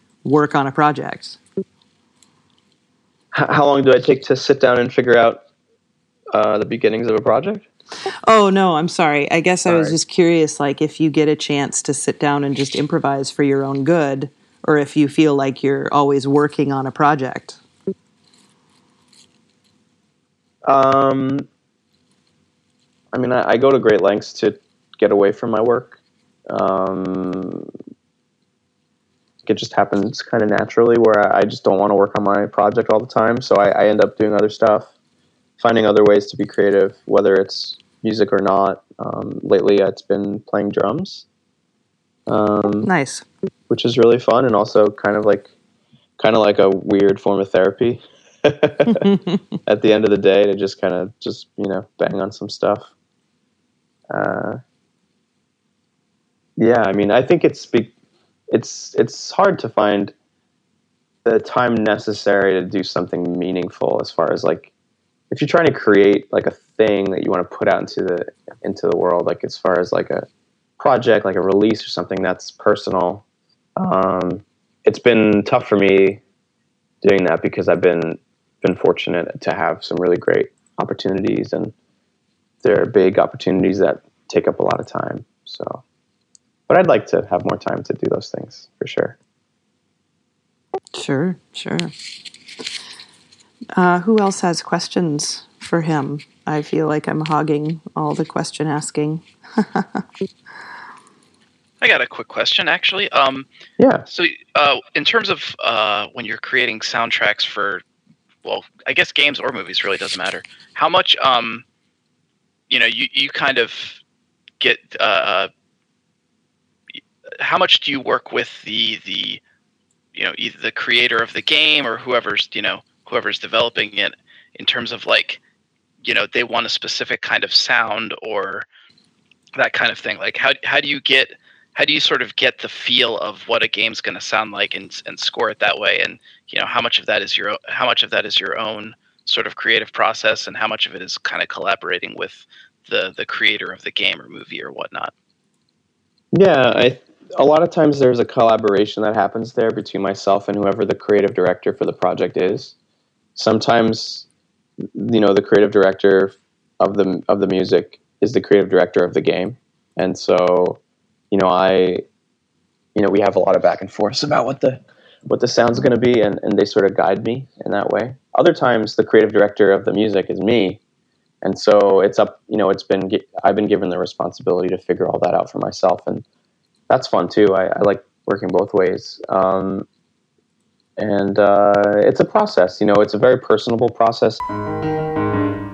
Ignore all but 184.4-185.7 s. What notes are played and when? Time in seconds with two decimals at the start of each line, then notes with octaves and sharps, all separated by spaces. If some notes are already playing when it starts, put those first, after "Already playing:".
Already playing: B5
184.49 G#2
184.66 D#3
184.82 D#3
184.99 D#3
185.16 G#2
185.33 G2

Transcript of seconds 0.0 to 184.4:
work on a project? how long do I take to sit down and figure out uh, the beginnings of a project? Oh no, I'm sorry. I guess I was Sorry. just curious like if you get a chance to sit down and just improvise for your own good or if you feel like you're always working on a project. Um, I mean, I, I go to great lengths to get away from my work. Um, it just happens kind of naturally where I, I just don't want to work on my project all the time. So I, I end up doing other stuff, finding other ways to be creative, whether it's music or not. Um, lately, it's been playing drums, um, Nice. which is really fun and also kind of like kind of like a weird form of therapy. At the end of the day, to just kind of just you know bang on some stuff. Uh, yeah, I mean, I think it's be- it's it's hard to find the time necessary to do something meaningful as far as like if you're trying to create like a thing that you want to put out into the into the world like as far as like a project like a release or something that's personal um, it's been tough for me doing that because I've been been fortunate to have some really great opportunities and there are big opportunities that take up a lot of time so but I'd like to have more time to do those things for sure Sure, sure. Uh, who else has questions for him? I feel like I'm hogging all the question asking. I got a quick question, actually. Um, yeah so, uh, in terms of uh, when you're creating soundtracks for, well, I guess games or movies really doesn't matter. How much, um, you know, you you kind of get. Uh, how much do you work with the the, you know, either the creator of the game or whoever's you know whoever's developing it in terms of like, you know, they want a specific kind of sound or that kind of thing. Like, how how do you get how do you sort of get the feel of what a game's going to sound like and and score it that way? And you know how much of that is your how much of that is your own sort of creative process and how much of it is kind of collaborating with the the creator of the game or movie or whatnot? Yeah, I a lot of times there's a collaboration that happens there between myself and whoever the creative director for the project is. Sometimes, you know, the creative director of the of the music is the creative director of the game, and so, you know, I, you know, we have a lot of back and forth about what the what the sound's going to be, and and they sort of guide me in that way. Other times, the creative director of the music is me, and so it's up. You know, it's been I've been given the responsibility to figure all that out for myself, and that's fun too. I, I like working both ways. Um, and uh, it's a process. You know, it's a very personable process.